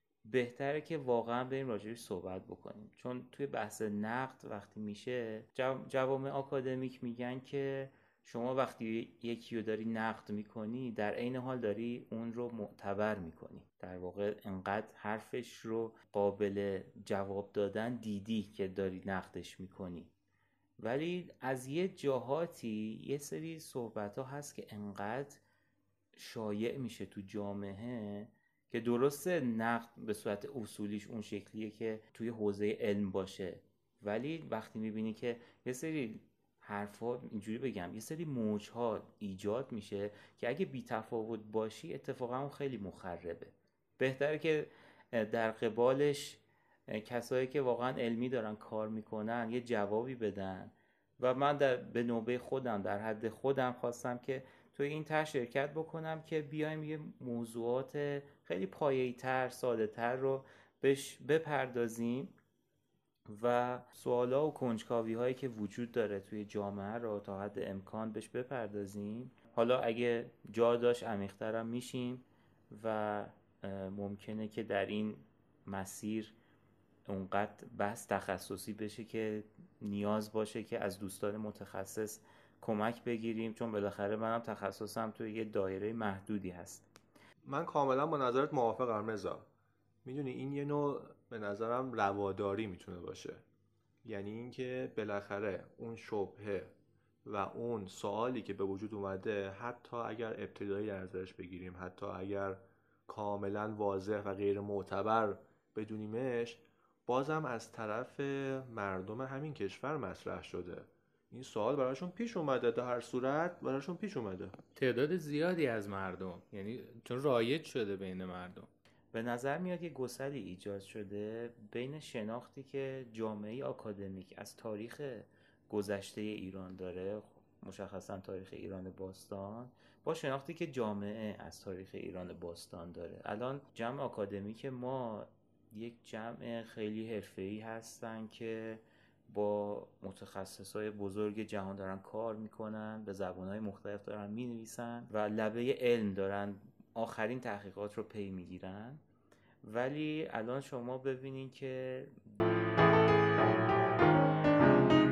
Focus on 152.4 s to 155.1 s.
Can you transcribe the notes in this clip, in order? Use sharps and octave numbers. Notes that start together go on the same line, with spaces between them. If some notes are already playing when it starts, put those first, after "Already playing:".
Already playing: A1 A2 F3 A3
A1 A2 E3 G#4
A4
G#4
A#1 A2 F#3
G4
G#1 G#2 D#3 F4
C#4
D4
C#2 C3 F3 G#3
D#4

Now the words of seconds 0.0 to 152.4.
بهتره که واقعا بریم راجعش صحبت بکنیم. چون توی بحث نقد وقتی میشه جوامع آکادمیک میگن که شما وقتی یکی رو داری نقد می‌کنی در عین حال داری اون رو معتبر می‌کنی. در واقع انقدر حرفش رو قابل جواب دادن دیدی که داری نقدش می‌کنی. ولی از یه جاهاتی یه سری صحبت ها هست که انقدر شایع میشه تو جامعه که درسته نقد به صورت اصولیش اون شکلیه که توی حوزه علم باشه. ولی وقتی می‌بینی که یه سری حرفا اینجوری بگم یه سری موج ها ایجاد میشه که اگه بی تفاوت باشی اتفاقا اون خیلی مخربه. بهتره که در قبالش کسایی که واقعا علمی دارن کار می‌کنن یه جوابی بدن. و من در به نوبه خودم در حد خودم خواستم که توی این تر شرکت بکنم که بیایم یه موضوعات خیلی پایه‌ای تر ساده تر رو بهش بپردازیم. و سوالا و کنجکاوی هایی که وجود داره توی جامعه رو تا حد امکان بهش بپردازیم. حالا اگه جا داشت عمیقترم میشیم و ممکنه که در این مسیر اونقدر بحث تخصصی بشه که نیاز باشه که از دوستان متخصص کمک بگیریم چون بالاخره منم تخصصم توی یه دایره محدودی هست. من کاملا با نظرت موافقم رضا. می‌دونی این یه نوع به نظرم رواداری می‌تونه باشه. یعنی اینکه بالاخره اون شبهه و اون سوالی که به وجود اومده حتی اگر ابتدایی در نظرش بگیریم حتی اگر کاملا واضح و غیر معتبر بدونیمش بازم از طرف مردم همین کشور مطرح شده. این سوال براشون پیش اومده در هر صورت براشون پیش اومده. تعداد زیادی از مردم یعنی چون رایج شده بین مردم. به نظر میاد یه گسلی ایجاد شده بین شناختی که جامعه آکادمیک از تاریخ گذشته ایران داره مشخصا تاریخ ایران باستان با شناختی که جامعه از تاریخ ایران باستان داره. الان جمع آکادمیک ما یک جمع خیلی حرفه‌ای هستن که با متخصص های بزرگ جهان دارن کار می‌کنن به زبان های مختلف دارن می‌نویسن و لبه علم دارن آخرین تحقیقات رو پی می‌گیرن. ولی الان شما ببینین که